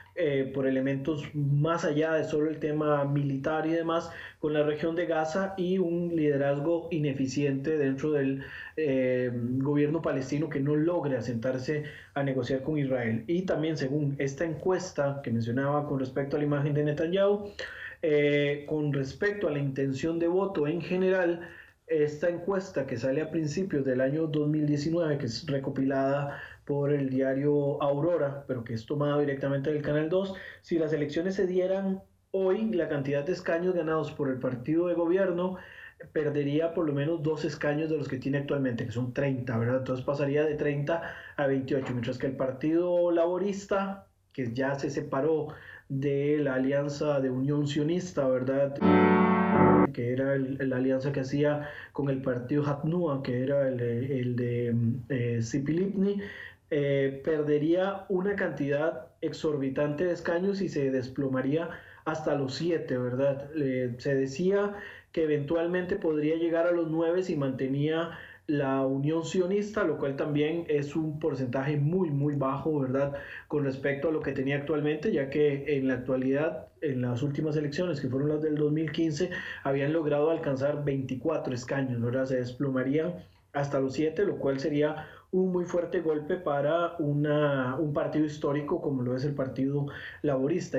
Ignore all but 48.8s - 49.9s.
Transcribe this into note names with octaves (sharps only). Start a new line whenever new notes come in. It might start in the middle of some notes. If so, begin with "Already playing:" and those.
Already playing: G2 F#3 A3
G1 G2 F#3 A3 A4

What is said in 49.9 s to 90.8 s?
Que era la alianza que hacía con el partido Hatnua, que era el, el de eh, eh, perdería una cantidad exorbitante de escaños y se desplomaría hasta los siete, ¿verdad? se decía que eventualmente podría llegar a los nueve si mantenía la Unión Sionista, lo cual también es un porcentaje muy, muy bajo, ¿verdad? Con respecto a lo que tenía actualmente, ya que en la actualidad, en las últimas elecciones, que fueron las del 2015, habían logrado alcanzar 24 escaños, ¿verdad? Se desplomarían hasta los siete, lo cual sería un muy fuerte golpe para una, un partido histórico como lo es el Partido Laborista.